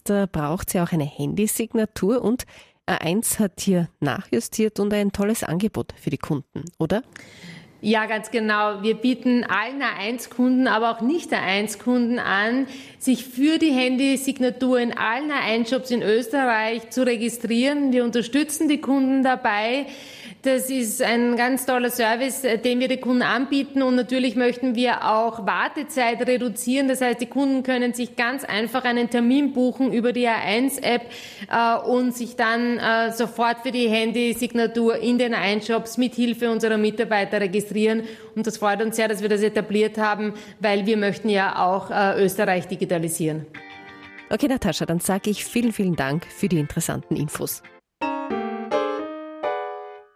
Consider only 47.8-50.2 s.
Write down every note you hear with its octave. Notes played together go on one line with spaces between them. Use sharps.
C#4 D#4 A#5 E7
A3 A#3 G4
D4 G#4 A4 C5 D5
D#4
G#4 B4 D5 F#5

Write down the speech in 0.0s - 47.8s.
Da braucht es ja auch eine Handysignatur und A1 hat hier nachjustiert und ein tolles Angebot für die Kunden, oder? Ja, ganz genau. Wir bieten allen A1-Kunden, aber auch nicht A1-Kunden an, sich für die Handysignatur in allen A1-Shops in Österreich zu registrieren. Wir unterstützen die Kunden dabei. Das ist ein ganz toller Service, äh, den wir den Kunden anbieten und natürlich möchten wir auch Wartezeit reduzieren. Das heißt, die Kunden können sich ganz einfach einen Termin buchen über die A1-App äh, und sich dann äh, sofort für die Handysignatur in den A1-Shops mit Hilfe unserer Mitarbeiter registrieren. Und das freut uns sehr, dass wir das etabliert haben, weil wir möchten ja auch Österreich digitalisieren. Okay, Natascha, dann sage ich vielen, vielen Dank für die interessanten Infos.